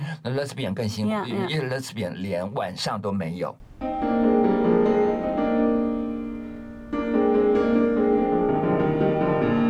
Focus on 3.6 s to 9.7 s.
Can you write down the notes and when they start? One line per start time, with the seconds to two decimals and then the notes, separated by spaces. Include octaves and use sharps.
3.81 C4 D#4
4.02 A#3 D4
4.23 G#3 C4
4.44 G3 A#3
4.64 F3 G#3
4.85 G#3 C4
5.06 D#4
5.23 C4 D#4
5.37 A#3 D4
6.93 A#3 D4
7.14 G#3 C4
7.34 G#3 C4
7.54 A#3 D4
7.75 A#3 D4
7.96 G#3 C4
8.12 D4
8.17 G#3 C4
8.32 F3 G#3
8.49 C3 D#3
8.63 D3 F3
8.79 D#3 G3
9.01 D#3 G3
9.21 D3 F3
9.41 A#2 D3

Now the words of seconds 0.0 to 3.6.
那 lesbian 更辛苦，因为 lesbian 连晚上都没有。